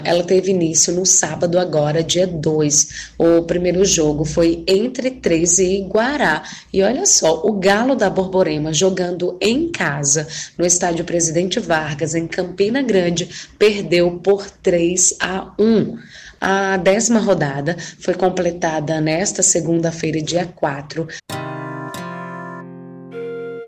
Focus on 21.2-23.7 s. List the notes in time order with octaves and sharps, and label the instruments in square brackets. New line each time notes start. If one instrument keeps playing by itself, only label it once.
[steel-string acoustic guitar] C3 D#3 [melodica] E4 F4 D5
[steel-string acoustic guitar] C3 F3
[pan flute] A#4 [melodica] F5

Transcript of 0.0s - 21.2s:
ela teve início no sábado, agora, dia 2. O primeiro jogo foi entre 13 e Guará. E olha só, o Galo da Borborema jogando em casa, no estádio Presidente Vargas, em Campina Grande, perdeu por 3 a 1. A décima rodada foi completada nesta segunda-feira, dia 4,